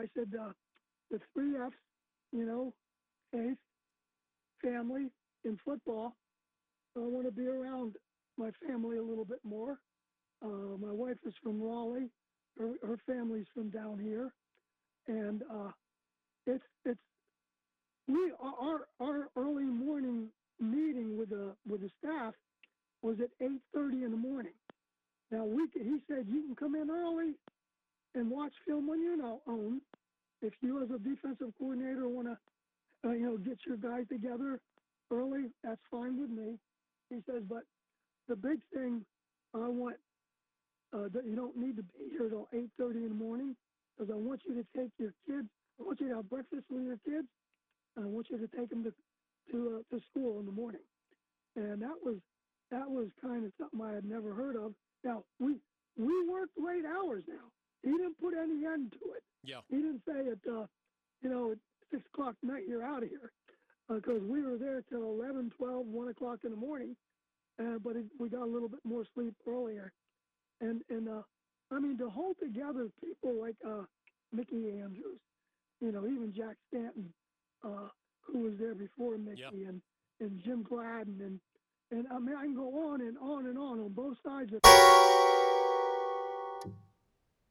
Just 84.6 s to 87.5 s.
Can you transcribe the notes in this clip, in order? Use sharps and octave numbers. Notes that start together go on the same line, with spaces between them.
F#4 G4 A#4 B4 C#5 A#5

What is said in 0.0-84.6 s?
I said uh, the three F's, you know, faith, family, and football. I want to be around my family a little bit more. Uh, my wife is from Raleigh. Her, her family's from down here, and uh, it's it's we our our early morning meeting with the with the staff was at 8:30 in the morning. Now we he said you can come in early and watch film on your own. If you as a defensive coordinator want to, uh, you know, get your guys together early, that's fine with me. He says, but the big thing I want uh, that you don't need to be here till 8:30 in the morning because I want you to take your kids. I want you to have breakfast with your kids I want you to take them to to uh, to school in the morning. And that was that was kind of something I had never heard of. Now we we worked late hours. Now he didn't put any end to it. Yeah. He didn't say at uh, you know at six o'clock night you're out of here because uh, we were there till 11, 12, 1 o'clock in the morning. Uh, but it, we got a little bit more sleep earlier. And and uh, I mean to hold together people like uh, Mickey Andrews, you know, even Jack Stanton, uh, who was there before Mickey yep. and and Jim Gladden and and I mean I can go on and on and on on both sides of